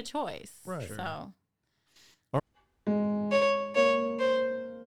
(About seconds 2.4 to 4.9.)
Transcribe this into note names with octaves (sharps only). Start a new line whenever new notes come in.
G#3
C#5
A#3 C#5
C5